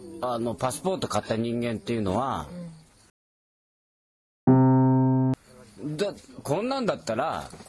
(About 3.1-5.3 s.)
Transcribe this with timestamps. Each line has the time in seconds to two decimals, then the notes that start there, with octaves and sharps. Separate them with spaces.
4.47 C3